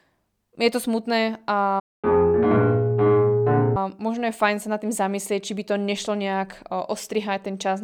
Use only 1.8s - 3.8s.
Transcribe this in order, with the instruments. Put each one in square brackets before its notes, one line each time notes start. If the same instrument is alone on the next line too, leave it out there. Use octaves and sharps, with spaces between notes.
[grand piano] F2 [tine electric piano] G#4
[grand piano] A#2
G#2
[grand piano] G2 [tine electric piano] A#2
[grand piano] G#2 [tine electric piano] G#4
[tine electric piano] A#2 [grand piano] D3
[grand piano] C3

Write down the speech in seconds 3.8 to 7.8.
možno je fajn sa nad tým zamyslieť, či by to nešlo nejak ostrihať ten čas